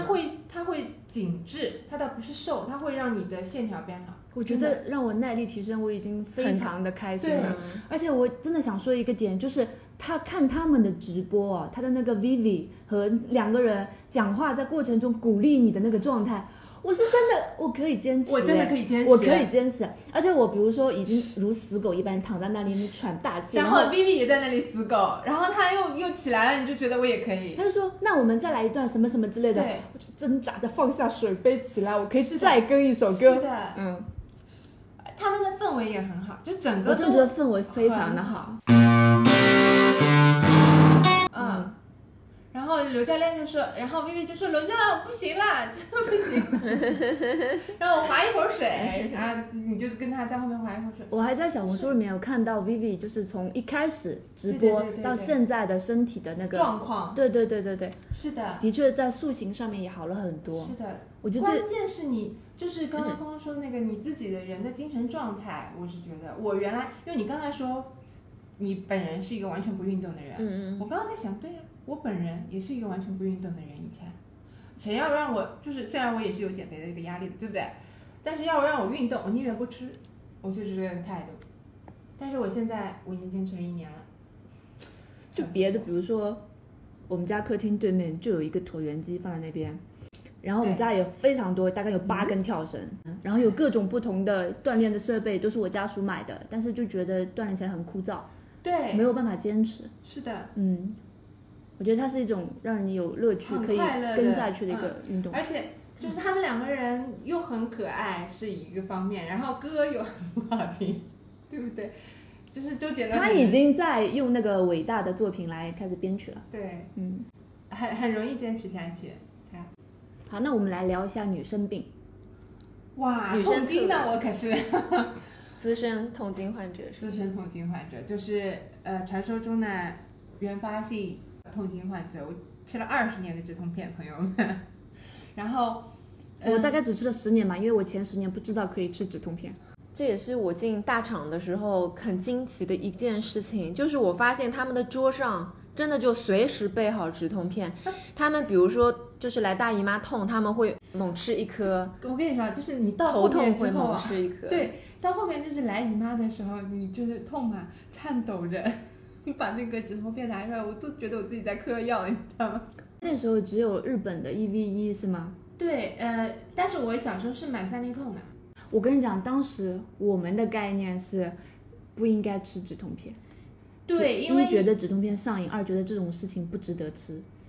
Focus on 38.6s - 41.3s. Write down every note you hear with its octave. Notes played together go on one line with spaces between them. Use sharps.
A#2
G3 C4
D3
G2 D#3
F#4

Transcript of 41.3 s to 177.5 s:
嗯。然后刘教练就说，然后 Vivi 就说：“刘教练，我不行了， 真的不行。”让我划一会儿水，然后你就跟他在后面划一会儿水。我还在小红书里面有看到 Vivi，就是从一开始直播到现在的身体的那个，状况对对对对对，是的，的确在塑形上面也好了很多。是的。我觉得关键是你就是刚刚刚刚说那个你自己的人的精神状态，我是觉得我原来因为你刚才说你本人是一个完全不运动的人，嗯嗯我刚刚在想，对呀、我本人也是一个完全不运动的人。以前，谁要让我就是虽然我也是有减肥的一个压力的，对不对？但是要让我运动，我宁愿不吃，我就是这个态度。但是我现在我已经坚持了一年了，就别的，比如说我们家客厅对面就有一个椭圆机放在那边，然后我们家有非常多，大概有八根跳绳，然后有各种不同的锻炼的设备，都是我家属买的，但是就觉得锻炼起来很枯燥，对，没有办法坚持。是的，嗯，我觉得它是一种让你有乐趣、可以跟下去的一个运动。而且就是他们两个人又很可爱是一个方面，然后歌又很好听，对不对？就是周杰伦他已经在用那个伟大的作品来开始编曲了。对嗯，很很容易坚持下去。他好，那我们来聊一下女生病。哇，女生痛经特的我可是资深痛经患者资深痛经患者，就是呃传说中的原发性痛经患者，我吃了二十年的止痛片，朋友们。然后我大概只吃了十年吧，因为我前十年不知道可以吃止痛片。这也是我进大厂的时候很惊奇的一件事情，就是我发现他们的桌上真的就随时备好止痛片。他们比如说就是来大姨妈痛，他们会猛吃一颗，我跟你说，就是你到头后面痛会猛之后啊，吃一颗。，对，到后面就是来姨妈的时候，你就是痛嘛，颤抖着把那个止痛片拿出来，我都觉得我自己在嗑药，你知道吗？那时候只有日本的 E V 一是吗？对，呃，但是我小时候是买三丽控的，我跟你讲，当时我们的概念是不应该吃止痛片。对，因为觉得止痛片上瘾，二觉得这种事情不值得吃。